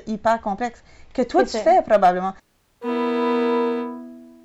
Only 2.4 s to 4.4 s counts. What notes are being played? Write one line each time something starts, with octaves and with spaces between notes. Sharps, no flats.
B3 E4 A#4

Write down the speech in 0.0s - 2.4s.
hyper complexe que toi, tu ça. fais probablement.